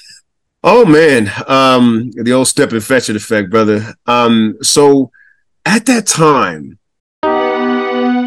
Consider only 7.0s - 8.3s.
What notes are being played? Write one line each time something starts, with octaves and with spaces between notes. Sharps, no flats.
B3 D#4 G4 F#5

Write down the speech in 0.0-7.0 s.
Oh man, um, the old step and fetch it effect, brother. Um, so at that time,